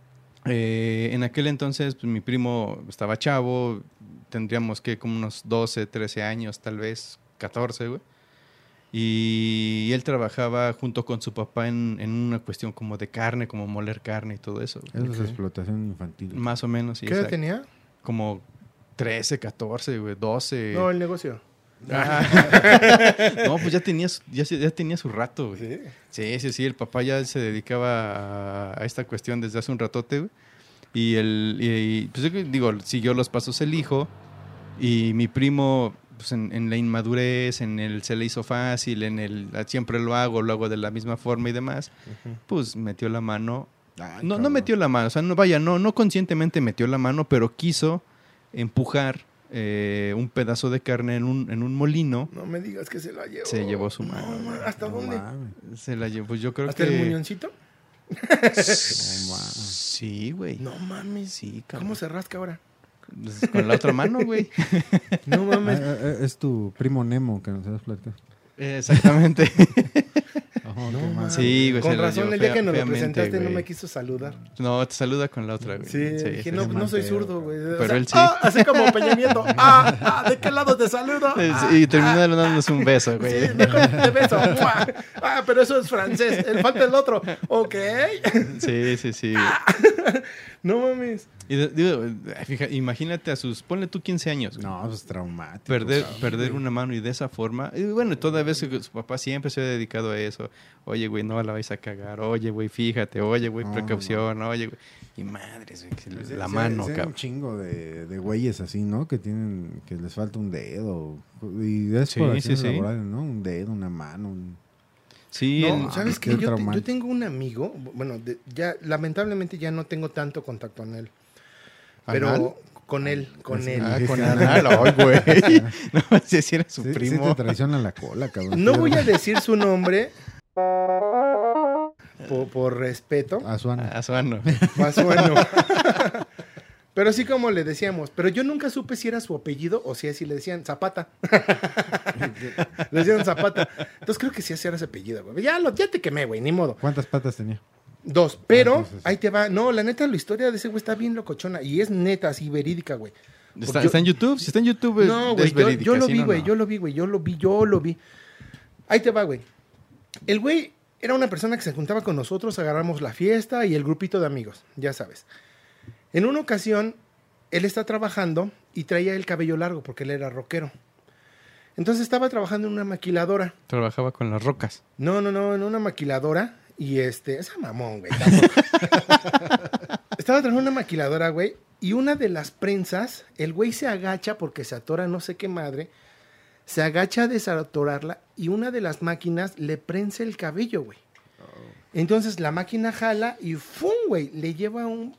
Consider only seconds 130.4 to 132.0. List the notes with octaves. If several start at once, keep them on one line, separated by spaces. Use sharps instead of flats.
F#3
F#3
G#3
B3
C#4
G#3
A#3
D#4
C#4
D#4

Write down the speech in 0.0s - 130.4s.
eh, en aquel entonces pues, mi primo estaba chavo, tendríamos que como unos 12, 13 años, tal vez 14, güey. Y él trabajaba junto con su papá en, en una cuestión como de carne, como moler carne y todo eso. güey. Es Ok. explotación infantil. Más o menos, sí. ¿Qué edad tenía? Como 13, 14, güey, 12. No, el negocio. Ah. no, pues ya tenía, su- ya, ya tenía su rato, güey. Sí. Sí, sí, sí, el papá ya se dedicaba a, esta cuestión desde hace un ratote, güey. Y el, y, pues digo, siguió los pasos el hijo. Y mi primo, pues en, en la inmadurez, en el se le hizo fácil, en el "Ah, siempre lo hago, lo hago de la misma forma y demás, pues metió la mano. Ay, No, no metió la mano, o sea, no, vaya, no, no conscientemente metió la mano, pero quiso empujar eh, un pedazo de carne en un, en un molino. No me digas que se la llevó. Se llevó su mano, No, ¿Hasta No dónde? mames, Se la llevó, pues yo creo ¿Hasta que... el muñoncito? no mames. Sí, güey. No mames. Sí, cabrón. ¿Cómo se rasca ahora? Pues, Con la otra mano, güey. No Ah, mames. ah, ah, es tu primo Nemo que nos has platicado. Exactamente. Oh, No. Sí, güey, Con la razón, el día que nos lo presentaste no me quiso saludar. No, te saluda con la otra, güey. Sí, dije, sí, no, sí. no soy zurdo, güey. O Pero sea, él sí. ah, así como Peña Nieto. Ah, ah, ¿de qué lado te saludo? Ah, Y terminó dándonos un beso, güey. Sí, de, de beso. ¡Mua! Ah, pero eso es francés. El falta el otro. Ok. Sí, sí, sí. No mames. Y de- digo, fija, imagínate a sus, ponle tú 15 años. güey. No, es traumático. Perder, cabrón. perder una mano y de esa forma. Y bueno, toda vez que su papá siempre se ha dedicado a eso. Oye, güey, no la vais a cagar. Oye, güey, fíjate. Oye, güey, No, precaución. Oye, güey. Y madres, güey, que Pues, la mano, cabrón. un chingo de, de güeyes así, ¿no? Que tienen, que les falta un dedo. Y es Sí, por sí, laborales, ¿no? Un dedo, una mano. un- Sí, No, el- ¿sabes qué qué? Yo, te- yo tengo un amigo, bueno, de- ya lamentablemente ya no tengo tanto contacto con él. Pero ¿Anal? con él, con Sí, él. Ah, con anal. ay, güey. No, si si era su Sí, sí primo. te traiciona la cola, cabrón. No Sí, voy a decir su nombre,